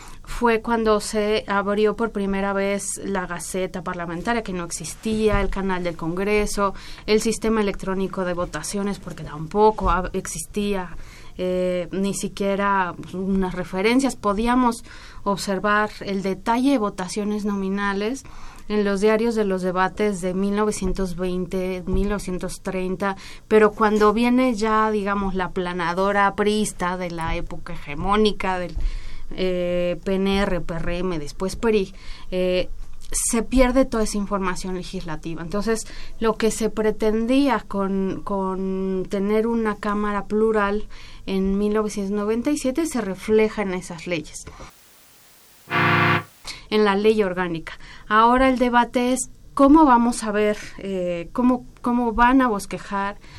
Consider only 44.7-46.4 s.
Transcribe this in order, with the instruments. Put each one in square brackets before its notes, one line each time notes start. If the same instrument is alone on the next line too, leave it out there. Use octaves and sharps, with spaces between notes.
[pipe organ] G#2 C#3 E3 A#3 D4 F4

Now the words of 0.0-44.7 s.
Fue cuando se abrió por primera vez la Gaceta Parlamentaria, que no existía, el canal del Congreso, el sistema electrónico de votaciones, porque tampoco existía eh, ni siquiera unas referencias. Podíamos observar el detalle de votaciones nominales en los diarios de los debates de 1920, 1930, pero cuando viene ya, digamos, la planadora prista de la época hegemónica del eh, PNR, PRM, después PRI, eh, se pierde toda esa información legislativa. Entonces, lo que se pretendía con, con tener una Cámara plural en 1997 se refleja en esas leyes,